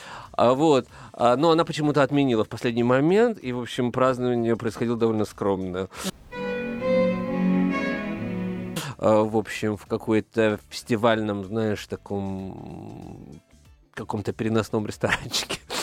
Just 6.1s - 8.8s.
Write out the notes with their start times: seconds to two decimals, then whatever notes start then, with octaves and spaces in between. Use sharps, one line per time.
6.32 D3 G3 A#3 C#4 B4
6.78 A#2 F#3 B3 C5
7.23 C#3 F#3 A#3 C#4
7.70 E3 G#3 B3 C#5
8.16 A2 F#3 B3